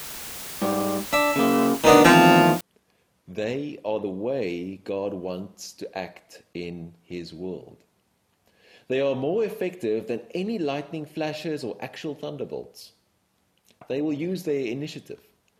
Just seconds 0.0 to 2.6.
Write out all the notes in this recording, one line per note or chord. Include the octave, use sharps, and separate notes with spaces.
G#2 G3
D4 E5
C#3 A#3
D2 B2 D#3 B3 D4 D#5
E2 A2 D#3 F3 C4 A#5